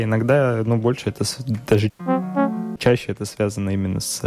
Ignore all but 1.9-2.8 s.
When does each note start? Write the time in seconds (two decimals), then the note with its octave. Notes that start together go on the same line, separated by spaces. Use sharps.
1.99 F3
2.07 F#3 C4
2.22 D#3
2.36 A3 C#4
2.52 F3